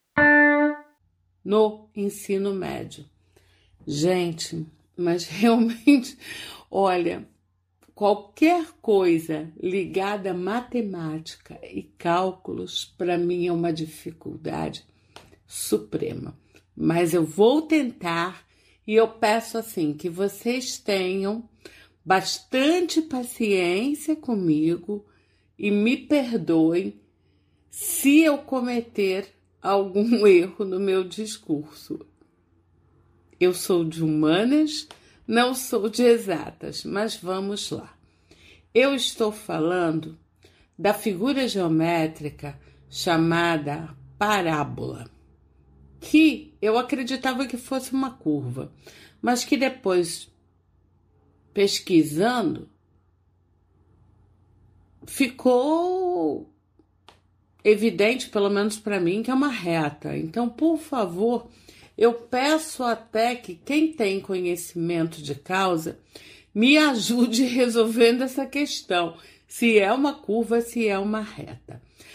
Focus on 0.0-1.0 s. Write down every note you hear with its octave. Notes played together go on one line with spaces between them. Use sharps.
D4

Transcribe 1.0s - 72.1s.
no ensino médio. Gente, mas realmente, olha, qualquer coisa ligada a matemática e cálculos, para mim é uma dificuldade suprema. Mas eu vou tentar e eu peço assim que vocês tenham bastante paciência comigo e me perdoem se eu cometer algum erro no meu discurso. Eu sou de humanas, não sou de exatas, mas vamos lá. Eu estou falando da figura geométrica chamada parábola, que eu acreditava que fosse uma curva, mas que depois, pesquisando, ficou evidente, pelo menos para mim, que é uma reta. Então, por favor, eu peço até que quem tem conhecimento de causa me ajude resolvendo essa questão, se é uma curva, se é uma reta.